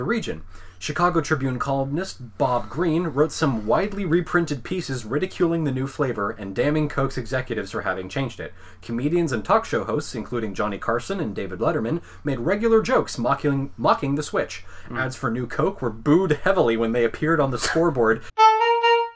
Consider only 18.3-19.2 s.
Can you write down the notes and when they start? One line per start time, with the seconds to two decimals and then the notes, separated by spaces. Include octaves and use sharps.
18.38 A4
18.60 A#4
18.82 A#4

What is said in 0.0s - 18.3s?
the region. Chicago Tribune columnist Bob Greene wrote some widely reprinted pieces ridiculing the new flavor and damning Coke's executives for having changed it. Comedians and talk show hosts, including Johnny Carson and David Letterman, made regular jokes mocking mocking the switch. Hmm. Ads for new Coke were booed heavily when they appeared on the scoreboard